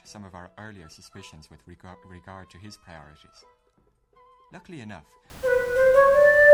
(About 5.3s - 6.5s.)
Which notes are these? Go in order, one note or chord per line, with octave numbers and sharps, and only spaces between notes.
C5
B4
C5
C#5
D5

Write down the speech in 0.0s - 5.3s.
some of our earlier suspicions with regard, regard to his priorities. Luckily enough,